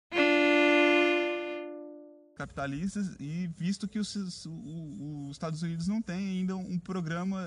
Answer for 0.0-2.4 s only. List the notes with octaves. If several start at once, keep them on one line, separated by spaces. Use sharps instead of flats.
D4 F4